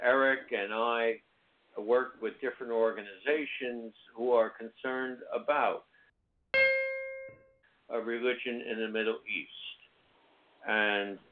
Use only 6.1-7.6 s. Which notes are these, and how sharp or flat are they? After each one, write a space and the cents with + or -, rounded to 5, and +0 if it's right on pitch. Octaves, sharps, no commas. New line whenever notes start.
C5 +30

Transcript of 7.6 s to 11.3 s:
a religion in the Middle East and